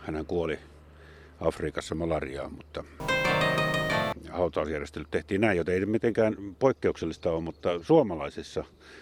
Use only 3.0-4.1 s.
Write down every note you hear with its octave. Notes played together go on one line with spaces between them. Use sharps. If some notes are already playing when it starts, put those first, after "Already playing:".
Already playing: C3 D#3 G3
C5
C3 D#3 F#3 D5
D#5
D#5
D#5
A2 F3 A3 D5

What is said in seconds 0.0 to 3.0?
Hän kuoli Afrikassa malariaa, mutta